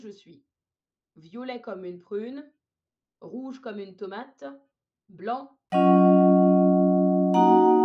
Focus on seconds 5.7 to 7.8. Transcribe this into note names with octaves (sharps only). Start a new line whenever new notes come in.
F#3 C#4 F4 D#5 F#5
A#3 D#4 F#4 F#5 A#5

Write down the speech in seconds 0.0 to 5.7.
je suis violet comme une prune, rouge comme une tomate, blanc